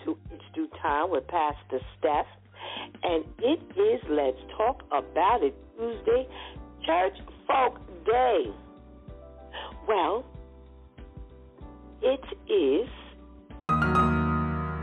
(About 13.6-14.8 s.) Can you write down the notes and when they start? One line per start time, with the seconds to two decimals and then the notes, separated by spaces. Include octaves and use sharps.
13.69 D#2 D#6
13.82 F#3 F6
13.95 D#2 D#6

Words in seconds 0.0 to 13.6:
to It's DEW Time with Pastor Steph. And it is Let's Talk About It Tuesday, Church Folk Day. Well, it is